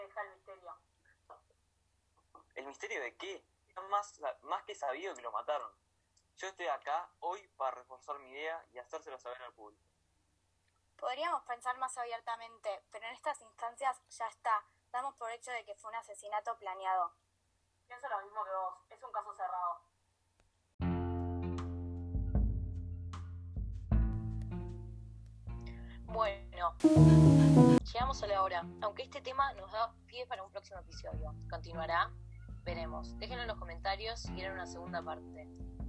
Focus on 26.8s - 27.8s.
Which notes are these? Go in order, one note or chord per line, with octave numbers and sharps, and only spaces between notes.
D#4
D#2 D#3 E4
D#2 D#3 C#4
C#3 E3 B3